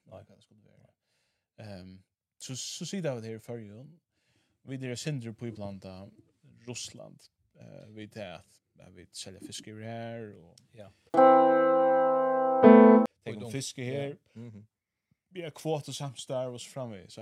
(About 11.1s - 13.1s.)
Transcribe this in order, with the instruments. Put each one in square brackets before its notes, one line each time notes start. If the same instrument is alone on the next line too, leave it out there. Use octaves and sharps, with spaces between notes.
[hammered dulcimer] E3 C4
[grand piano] A3 B3